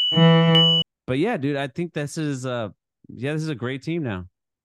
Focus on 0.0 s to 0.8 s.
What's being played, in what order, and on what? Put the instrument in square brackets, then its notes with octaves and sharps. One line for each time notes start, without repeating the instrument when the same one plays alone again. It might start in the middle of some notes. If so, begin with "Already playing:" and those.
Already playing: [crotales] F#7
[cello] E3
[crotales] F#7